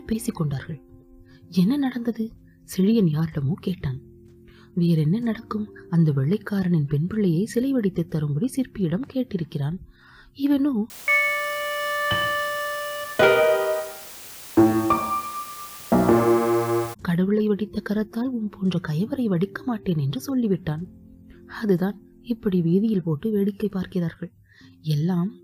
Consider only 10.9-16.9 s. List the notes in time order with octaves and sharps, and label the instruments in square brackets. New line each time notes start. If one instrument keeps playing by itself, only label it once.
[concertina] D5 [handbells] C#7
[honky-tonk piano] F#7
[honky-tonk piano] G4 D#5 [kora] A#4 B4
[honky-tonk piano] A2
D6
B1
A#2